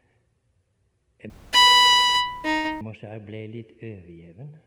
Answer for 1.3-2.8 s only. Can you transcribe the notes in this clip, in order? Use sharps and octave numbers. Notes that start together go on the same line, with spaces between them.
B5
D#4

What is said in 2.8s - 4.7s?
må si jeg ble litt overgjeven